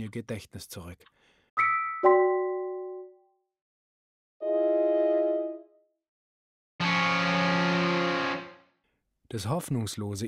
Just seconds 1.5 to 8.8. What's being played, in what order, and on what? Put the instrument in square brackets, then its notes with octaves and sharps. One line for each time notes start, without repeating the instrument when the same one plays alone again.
[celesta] D#6 E6 B6 C#7 D7
F#4 D5 G5 C6 B6
[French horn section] E4 F4 G#4 D#5
[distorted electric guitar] F3 C#4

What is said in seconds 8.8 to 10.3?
Das Hoffnungslose